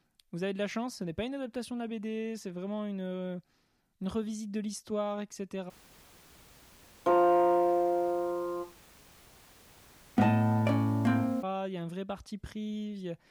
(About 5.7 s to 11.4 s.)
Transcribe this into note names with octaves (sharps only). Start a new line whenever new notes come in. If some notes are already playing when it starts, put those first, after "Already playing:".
F3 A#5
A2 B3 D#5 A5
C#4 D5
A#3 C4